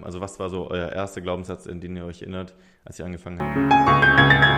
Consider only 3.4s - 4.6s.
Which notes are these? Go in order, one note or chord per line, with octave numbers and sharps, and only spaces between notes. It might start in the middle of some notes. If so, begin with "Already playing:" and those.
Already playing: D2 F#3
C#3
G#5
C#2 C#6
G6
C#2 G#6
A6
G#6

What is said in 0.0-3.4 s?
Also was war so euer erster Glaubenssatz, in den ihr euch erinnert, als ihr angefangen